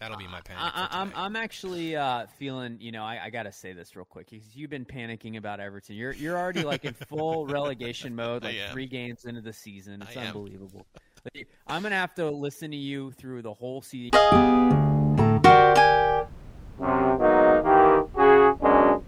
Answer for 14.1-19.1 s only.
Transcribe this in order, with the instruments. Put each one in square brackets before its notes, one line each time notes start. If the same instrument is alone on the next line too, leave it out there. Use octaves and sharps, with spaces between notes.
[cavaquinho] G#4 D#5 F5
[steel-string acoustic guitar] B3 G4
D2
A2 A4 A#5
[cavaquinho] F#4 G4 C5 [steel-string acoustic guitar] A#4 D5
[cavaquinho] G4 G#5
[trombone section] F#2 C3
F#3 G#3 A#3 B3 D#4
D#3 E3 A#3 G4
C#3 F#4 G#4
F#2 B2 G#3 C#4 D4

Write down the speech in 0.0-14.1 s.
That'll be my panic. I, I, I'm I'm actually uh, feeling. You know, I, I got to say this real quick because you've been panicking about Everton. You're you're already like in full relegation mode, like three games into the season. It's I unbelievable. Like, I'm gonna have to listen to you through the whole season.